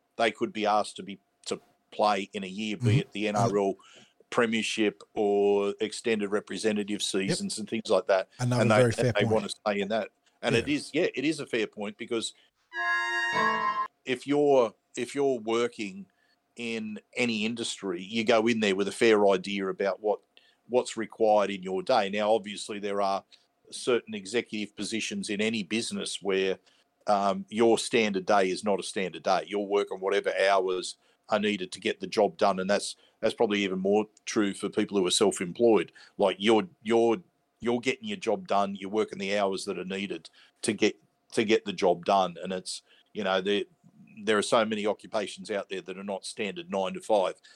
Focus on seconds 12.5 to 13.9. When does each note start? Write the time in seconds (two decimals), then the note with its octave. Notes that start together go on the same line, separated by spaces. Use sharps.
12.74 F4 A#5 G#6
13.32 A3 E4 A4 C6